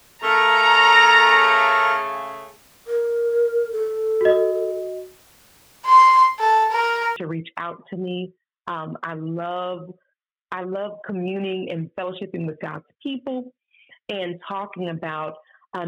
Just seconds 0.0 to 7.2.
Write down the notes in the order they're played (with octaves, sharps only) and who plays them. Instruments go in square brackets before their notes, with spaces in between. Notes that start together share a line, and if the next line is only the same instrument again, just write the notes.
[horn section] C#3 A3 [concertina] A4 A#4 C#6 [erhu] A#5
[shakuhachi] A#4
A4
[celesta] F#4 D#5
[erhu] C6
A4
A#4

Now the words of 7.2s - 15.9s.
to reach out to me. Um, I love I love communing and fellowshipping with God's people and talking about uh,